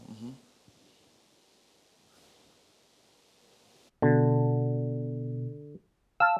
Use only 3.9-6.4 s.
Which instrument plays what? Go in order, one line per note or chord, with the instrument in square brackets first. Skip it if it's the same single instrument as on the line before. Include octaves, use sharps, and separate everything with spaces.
[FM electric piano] B2 [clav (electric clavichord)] D3
[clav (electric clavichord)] F5 A5 [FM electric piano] E6